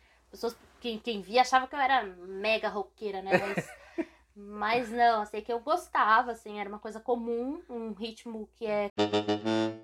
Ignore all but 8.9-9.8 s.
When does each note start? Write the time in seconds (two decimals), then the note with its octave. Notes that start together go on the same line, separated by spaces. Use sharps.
8.98 G#2
9.13 G#2
9.28 G#2
9.44 A2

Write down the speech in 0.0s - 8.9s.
Pessoas quem, quem via achava que eu era mega roqueira, né? Mas Mas não, sei que eu gostava, assim, era uma coisa comum, um ritmo que é